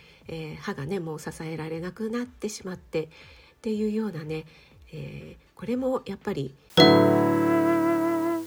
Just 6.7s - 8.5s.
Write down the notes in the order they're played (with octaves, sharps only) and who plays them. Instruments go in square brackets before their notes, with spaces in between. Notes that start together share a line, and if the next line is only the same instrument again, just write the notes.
[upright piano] A2 D3 F#3 [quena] E4 [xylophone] B4 E5